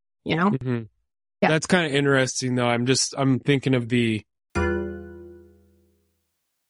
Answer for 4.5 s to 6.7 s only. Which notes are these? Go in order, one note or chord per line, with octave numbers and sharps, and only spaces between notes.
E2 G3 F4 F#6